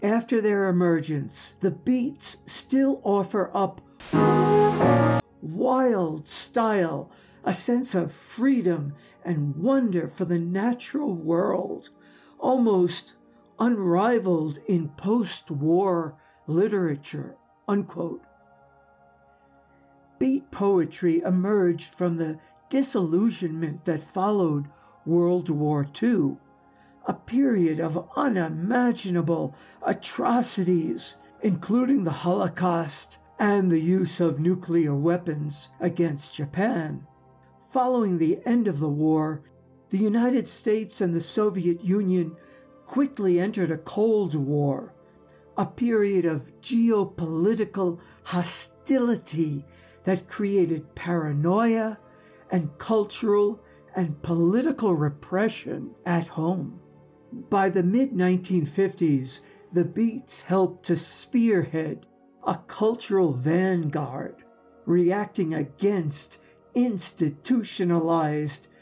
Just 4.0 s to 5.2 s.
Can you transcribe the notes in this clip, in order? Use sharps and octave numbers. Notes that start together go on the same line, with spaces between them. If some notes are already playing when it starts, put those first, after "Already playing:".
D#3 G#3 B3 F4
F#4
F#4
G#4
F4
A#2 F3 A#3 C#4 F#4
F4
D#4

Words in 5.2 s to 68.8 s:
wild style, a sense of freedom and wonder for the natural world, almost unrivaled in post war literature. Unquote. Beat poetry emerged from the disillusionment that followed World War II, a period of unimaginable atrocities, including the Holocaust and the use of nuclear weapons against Japan. Following the end of the war, the United States and the Soviet Union quickly entered a Cold War, a period of geopolitical hostility that created paranoia and cultural and political repression at home. By the mid 1950s, the Beats helped to spearhead a cultural vanguard reacting against institutionalized